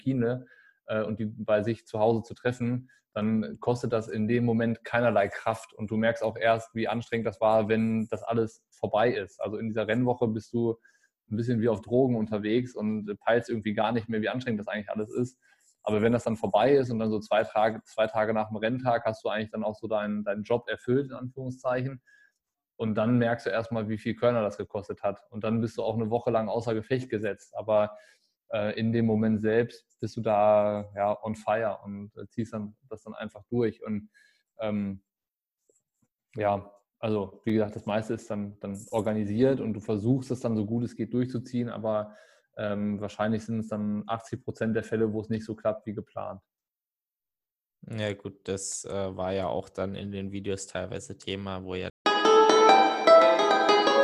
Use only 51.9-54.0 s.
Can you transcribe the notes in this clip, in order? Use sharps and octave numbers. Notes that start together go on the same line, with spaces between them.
G#4
A4
A4
G5
E5
F3
G#4
G5
G#4
C#5